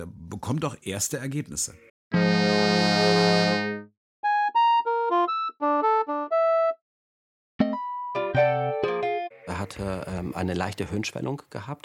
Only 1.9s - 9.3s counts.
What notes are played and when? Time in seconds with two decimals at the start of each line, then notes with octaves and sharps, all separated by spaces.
2.14 G#2 F3 G#3 D#4
4.24 G#5
4.55 A#5
4.86 A#4
5.10 F4
5.28 E6
5.61 D4
5.82 A4
6.08 D4
6.32 E5
7.60 A3 C4 D#5
7.73 B5
8.15 G3 F4
8.35 C3 A4 D5 F#5 G5
8.84 F3 A#3 G#4
9.03 F4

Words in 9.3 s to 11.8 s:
Er hatte ähm, eine leichte Hirnschwellung gehabt.